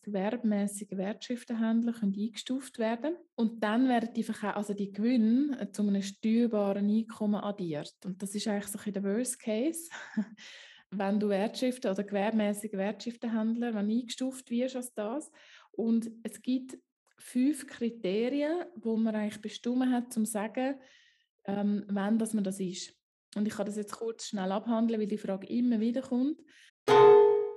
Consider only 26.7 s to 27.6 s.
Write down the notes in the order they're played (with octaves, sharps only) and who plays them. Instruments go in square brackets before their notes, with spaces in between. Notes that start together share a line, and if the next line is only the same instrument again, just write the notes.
[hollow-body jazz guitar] G#4 A#4 F#5 A5 C6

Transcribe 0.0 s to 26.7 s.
gewerbmäßige Wertschriftenhändler eingestuft werden und dann werden die, also die Gewinne zu einem steuerbaren Einkommen addiert. Und das ist eigentlich so ein der Worst Case. wenn du Wertschriften oder gewerbmäßige Wertschriftenhändler, wenn eingestuft wirst als das. Und es gibt fünf Kriterien, wo man eigentlich bestimmt hat, um zu sagen, ähm, wann das man das ist. Und ich kann das jetzt kurz schnell abhandeln, weil die Frage immer wieder kommt.